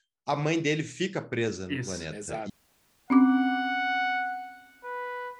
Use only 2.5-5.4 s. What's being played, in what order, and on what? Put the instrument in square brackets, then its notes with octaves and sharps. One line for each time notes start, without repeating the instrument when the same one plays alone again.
[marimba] C4 C#4 D6 [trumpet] F#5
[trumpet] B4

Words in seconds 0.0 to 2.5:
a mãe dele fica presa no isso, planeta. Exato.